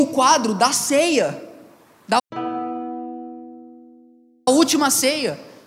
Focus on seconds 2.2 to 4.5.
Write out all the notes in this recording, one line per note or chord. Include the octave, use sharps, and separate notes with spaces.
B3 E4